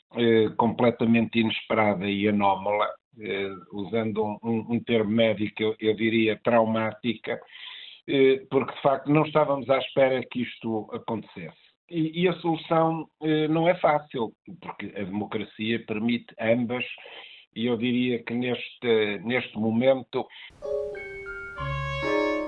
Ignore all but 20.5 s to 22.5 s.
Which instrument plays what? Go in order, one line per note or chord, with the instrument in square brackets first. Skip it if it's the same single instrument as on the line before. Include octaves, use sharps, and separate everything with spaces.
[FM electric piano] G#4 C#5 D5
G4 G6 C#7
[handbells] F6
[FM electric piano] C2 C#3 [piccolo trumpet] C#5 [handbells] C6
[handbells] D#4 F4 D5 [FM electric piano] G#4 A#5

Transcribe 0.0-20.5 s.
eh, completamente inesperada e anómala, eh, usando um, um, termo médico, eu, eu diria traumática, eh, porque, de facto, não estávamos à espera que isto acontecesse. E, e a solução eh, não é fácil, porque a democracia permite ambas, e eu diria que neste, neste momento